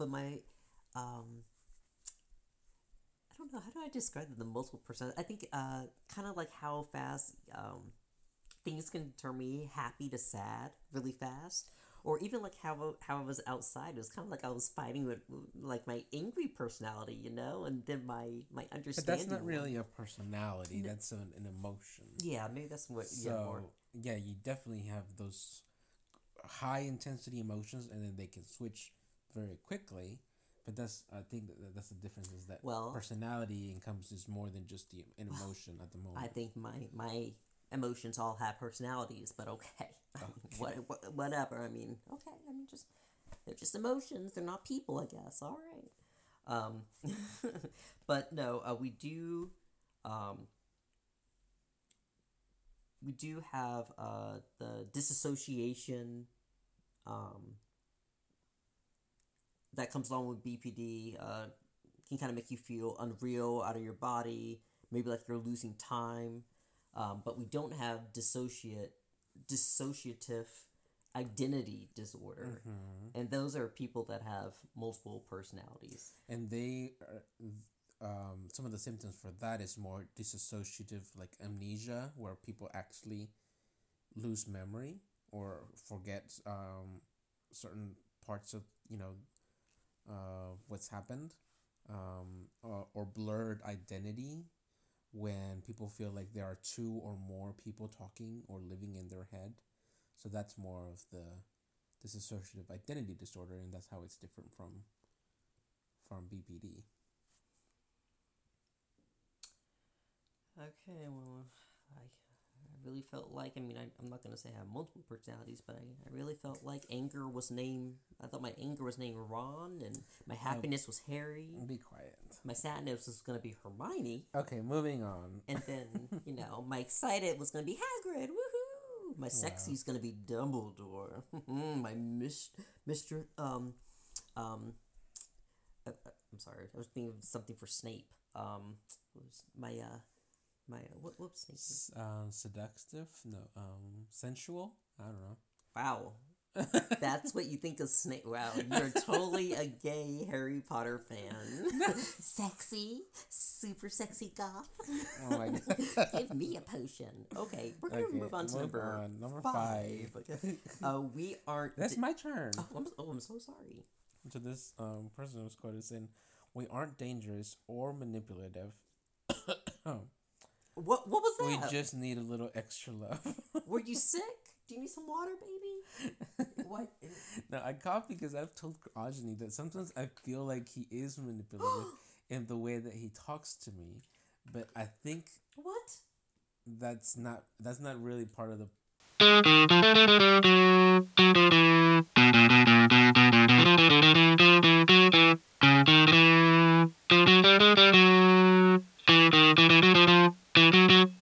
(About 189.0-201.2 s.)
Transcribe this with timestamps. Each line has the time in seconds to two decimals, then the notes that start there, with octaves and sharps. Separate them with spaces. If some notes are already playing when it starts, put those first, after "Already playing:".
189.21 G#3
189.46 D#3
189.70 F3
189.82 A3
189.95 A3
190.08 G#3
190.20 G3
190.44 F#3
191.19 F#3
191.35 F3
191.52 E3
192.17 B2
192.34 A#2
192.50 B2
192.67 A#2
192.91 B2
193.16 B2
193.33 A#2
193.49 B2
193.58 E3
193.65 F3
193.78 E3
193.90 D3
194.02 D#3
194.15 E3
194.40 F3
194.64 E3
194.89 F#3
195.14 E3
195.63 C#3
195.88 D#3
196.08 D#3
196.13 E3
197.11 F3
197.27 F#3
197.44 G3
197.60 G#3
197.77 G3
197.94 F#3
199.09 E3
199.33 D#3
199.58 E3
199.70 E3
199.83 F#3
199.95 F3
200.08 F3
200.57 E3
200.73 F#3
200.90 F#3